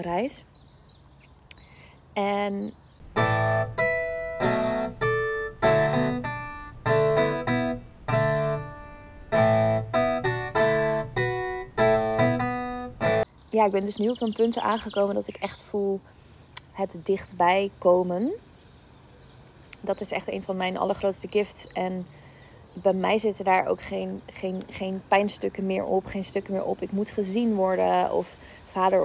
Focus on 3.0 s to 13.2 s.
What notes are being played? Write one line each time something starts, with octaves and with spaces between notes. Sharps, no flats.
A2 E3 A3 A4 D5
B4 E5
B2 F#3 A3
A4 D5
D3 F#3 A3 E4 A4
B3
D4
D3 A3 D4
B3 E4
B3 E4
D3 A3 D4
A2 E3 A3
B3 E4
D4 F#4
D3 A3 E4 A4
F#4 B4
A2 A3 E4 A4
B3 E4
B3
A2 E3 A3 D4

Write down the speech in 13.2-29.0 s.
ja, ik ben dus nu op een punt aangekomen dat ik echt voel het dichtbij komen. Dat is echt een van mijn allergrootste gifts. En bij mij zitten daar ook geen, geen, geen pijnstukken meer op, geen stukken meer op. Ik moet gezien worden of vader-